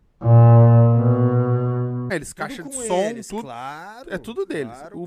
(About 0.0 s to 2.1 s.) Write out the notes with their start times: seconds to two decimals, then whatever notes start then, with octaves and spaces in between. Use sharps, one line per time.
0.23 A#2
0.95 B2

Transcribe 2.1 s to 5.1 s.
eles. Caixa Tudo de com som, eles, tudo. Claro. É tudo deles. claro, o claro.